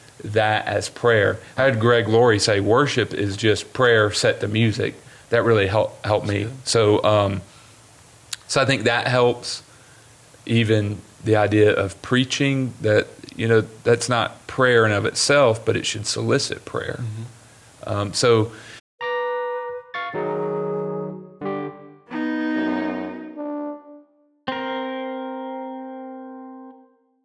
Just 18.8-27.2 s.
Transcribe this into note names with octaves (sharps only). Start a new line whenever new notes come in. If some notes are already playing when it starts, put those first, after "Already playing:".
B4 A#5 D6 A#6
F5 C#6 A6
D#3 F#3 D#4 G#4
D3 G3 G4
B3 D#4
F#2
D4
C4 A#4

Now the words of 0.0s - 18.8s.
that as prayer. I had Greg Laurie say worship is just prayer set to music. That really helped helped me. So, um, so I think that helps. Even the idea of preaching that you know that's not prayer in of itself, but it should solicit prayer. Mm-hmm. Um, so